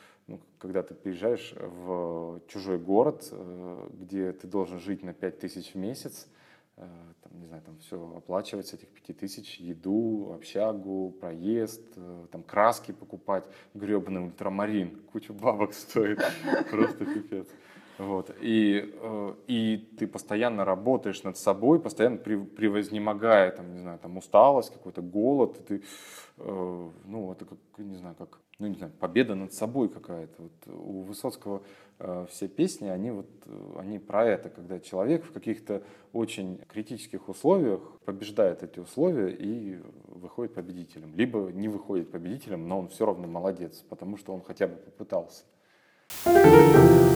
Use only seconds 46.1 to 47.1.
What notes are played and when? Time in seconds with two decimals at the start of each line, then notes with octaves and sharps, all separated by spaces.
46.26 F4
46.35 G4
46.44 E2 D3 F3 A4
46.53 A#4
46.59 A4
46.74 E2 C3 F3 G4